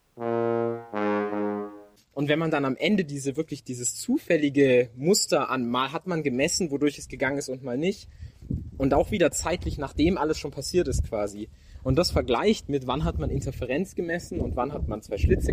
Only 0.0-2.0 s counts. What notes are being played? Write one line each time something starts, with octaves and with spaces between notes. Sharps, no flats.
A#2
G#2
G#2